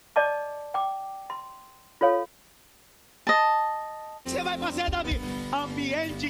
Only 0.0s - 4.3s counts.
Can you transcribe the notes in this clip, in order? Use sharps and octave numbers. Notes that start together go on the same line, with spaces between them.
D5 D#5 A5 D6
G5 D6
C6
F4 A4 C#5 F5
D#5 A5